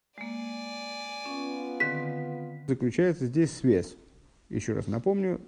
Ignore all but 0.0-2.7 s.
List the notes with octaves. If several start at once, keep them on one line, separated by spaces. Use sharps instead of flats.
G#3 A#3 D5 G#5
B3 C#4 F4
D3 D#3 C4 B6